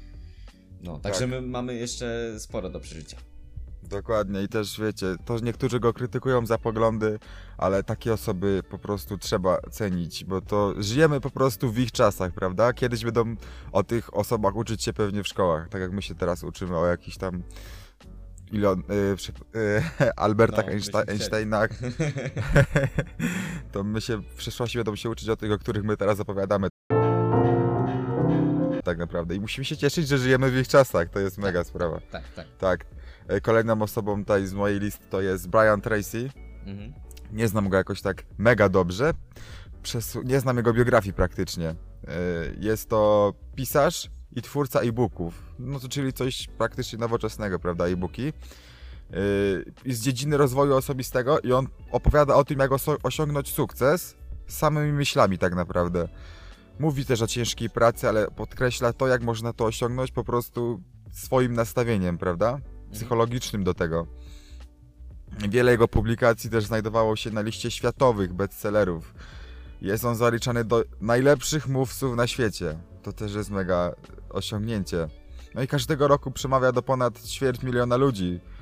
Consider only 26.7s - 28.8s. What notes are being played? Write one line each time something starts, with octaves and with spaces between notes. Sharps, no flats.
A#1 A#2 F3 A4
C2 A#2 F3 A#4
C2 B2
A#4
D2 C3 E3 B4
C3 F3 C5